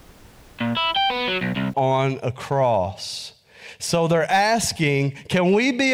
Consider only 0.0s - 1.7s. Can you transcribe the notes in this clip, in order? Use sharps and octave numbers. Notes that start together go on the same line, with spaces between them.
A#2
E4
G5
B3
F#3
B1
C2